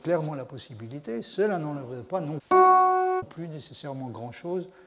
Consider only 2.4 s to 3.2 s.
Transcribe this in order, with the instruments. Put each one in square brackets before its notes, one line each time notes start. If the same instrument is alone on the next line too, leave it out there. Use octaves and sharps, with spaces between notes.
[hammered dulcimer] F#4